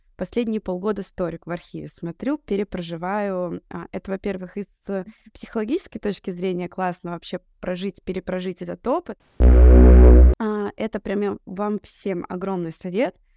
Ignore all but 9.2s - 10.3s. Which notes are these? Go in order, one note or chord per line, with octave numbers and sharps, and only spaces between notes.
B1